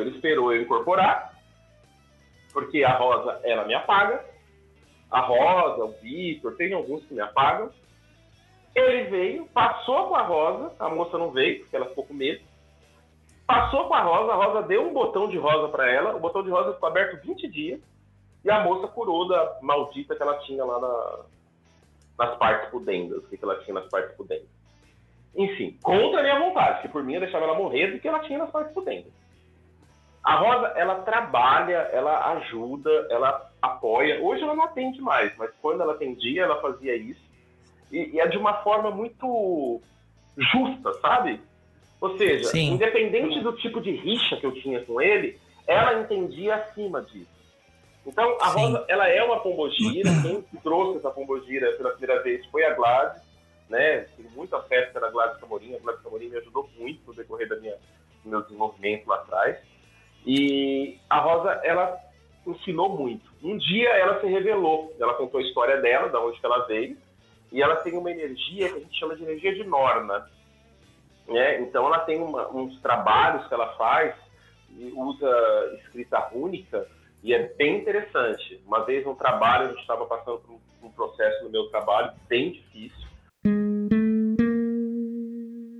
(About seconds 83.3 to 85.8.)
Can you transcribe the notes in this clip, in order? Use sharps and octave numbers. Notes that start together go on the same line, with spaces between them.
G#3
A3
A#3